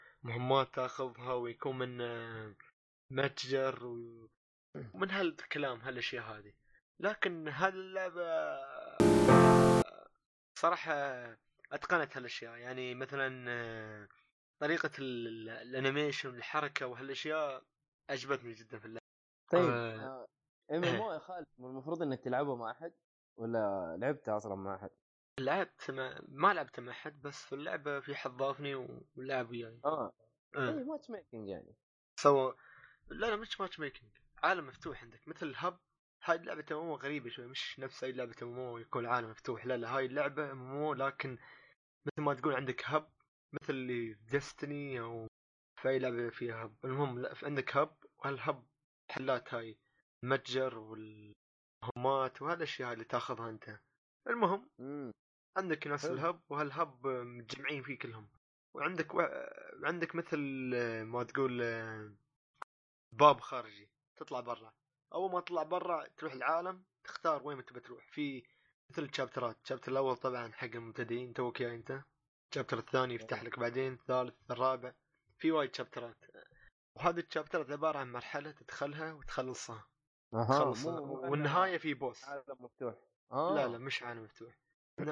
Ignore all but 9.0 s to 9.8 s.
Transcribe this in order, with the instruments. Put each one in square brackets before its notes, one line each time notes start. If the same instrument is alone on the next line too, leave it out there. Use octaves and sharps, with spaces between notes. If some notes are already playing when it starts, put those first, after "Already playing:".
Already playing: [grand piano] A2 G#3 D4 [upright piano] F3
[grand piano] C3 F3 A3